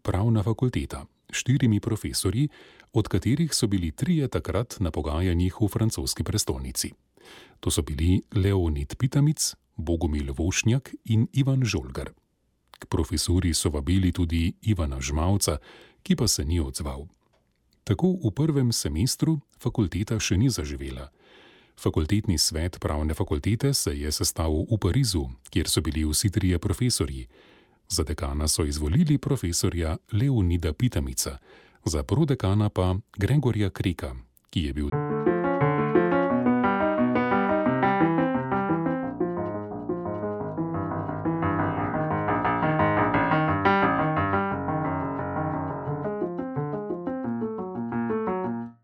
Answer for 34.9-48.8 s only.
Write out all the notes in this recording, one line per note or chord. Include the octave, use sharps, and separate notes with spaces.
D3
A3
F3
C#4
D3
A3
F3
C#4
B2
B3
G3
D#4
B2
B3
G3
D#4
C3
G3
E3
C4
C3
G3
E3
C4
A#1
F3
G#2
G#3
A#1
F3
G#2
G#3
G#1
E3
G2
G#1
G#1
E3
G2
G#1
A#1
D#3
G#2
A#1
A#1
D#3
G#2
A#1
A1
D#3
G2
G3
A1
D#3
G2
G3
F#1
D#3
F#2
F#1
F#1
D#3
F#2
F#1
D3
G#3
F3
C4
D3
G#3
F3
C4
A#2
A3
F#3
A#2
A#2
A3
F#3
A#2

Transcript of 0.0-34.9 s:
pravna fakulteta, štirimi profesori, od katerih so bili trije takrat na pogajanjih v francoski prestolnici. To so bili Leonid Pitamic, Bogomil Vošnjak in Ivan Žolgar. K profesori so vabili tudi Ivana Žmavca, ki pa se ni odzval. Tako v prvem semestru fakulteta še ni zaživela. Fakultetni svet pravne fakultete se je sestavil v Parizu, kjer so bili vsi trije profesori. Za dekana so izvolili profesorja Leonida Pitamica, za prodekana pa Gregorja Krika, ki je bil